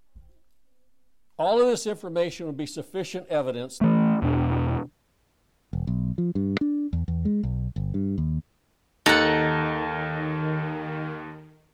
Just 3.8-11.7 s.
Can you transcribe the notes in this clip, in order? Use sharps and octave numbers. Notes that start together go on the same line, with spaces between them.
E3 A3
E2 B2 D4
E1
B1
F3
G2
D4
E2
E2
G#3
B1
G1
G2
D#2
D#2 D#3 D#4 A4 F#5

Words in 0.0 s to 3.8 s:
All of this information would be sufficient evidence